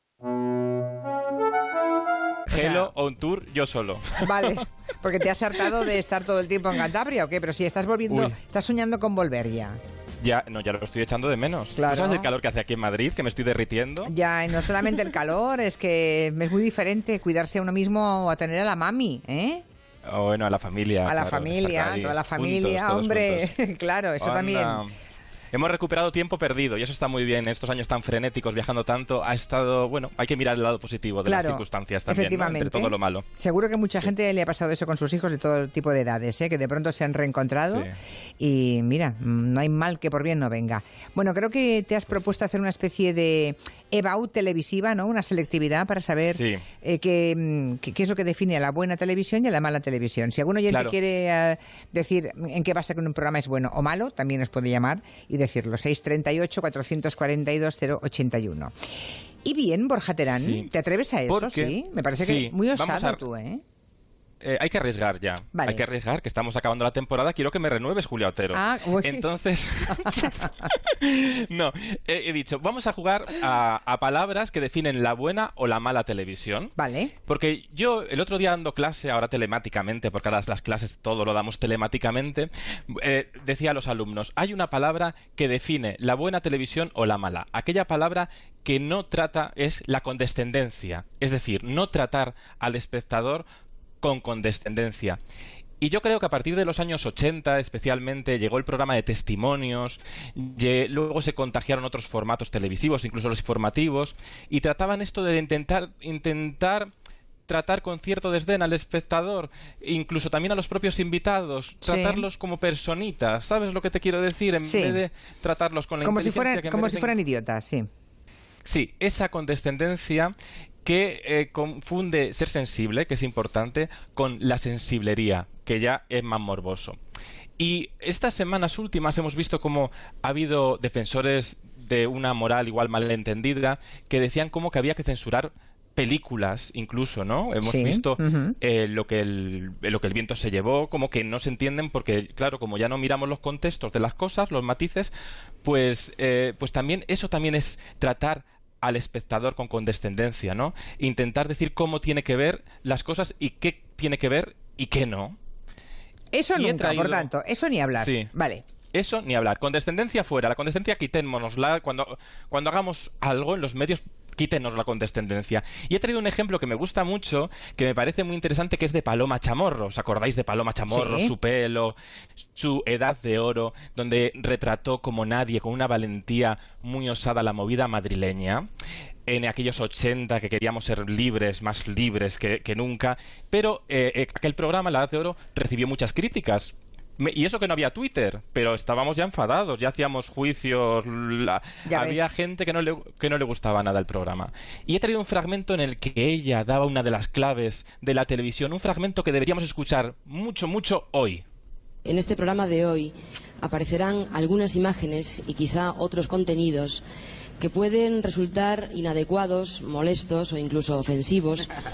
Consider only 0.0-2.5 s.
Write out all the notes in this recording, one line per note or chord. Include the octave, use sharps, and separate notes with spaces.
B2
C#4
A4
F#5
E4
F5